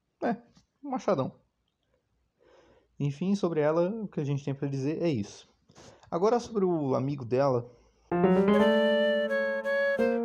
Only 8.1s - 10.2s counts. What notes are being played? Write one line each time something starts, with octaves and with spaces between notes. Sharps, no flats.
F3
F#3
G3
G#3
C#5
A3 D5
C#5
C#5
A#3 C5